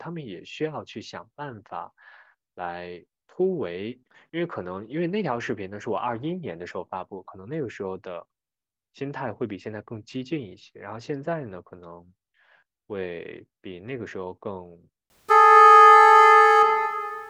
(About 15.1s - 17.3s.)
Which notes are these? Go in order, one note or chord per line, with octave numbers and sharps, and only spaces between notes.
G#4 A4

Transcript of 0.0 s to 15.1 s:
他们也需要去想办法来突围。因为可能，因为那条视频呢是我二一年的时候发布，可能那个时候的心态会比现在更激进一些。然后现在呢，可能会比那个时候更